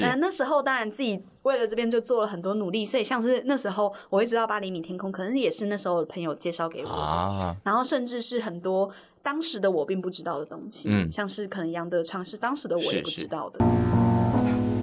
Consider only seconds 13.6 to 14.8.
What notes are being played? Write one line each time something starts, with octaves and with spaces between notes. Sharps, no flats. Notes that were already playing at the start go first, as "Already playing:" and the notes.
Already playing: A#1 F#2 F#3 B3
F#2 A#2 F#3
G#2 G#3 B3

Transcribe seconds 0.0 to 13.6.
那那时候当然自己为了这边就做了很多努力，所以像是那时候我会知道八厘米天空，可能也是那时候的朋友介绍给我的。Ah. 然后甚至是很多。当时的我并不知道的东西，嗯，像是可能杨德昌是当时的我也不知道的。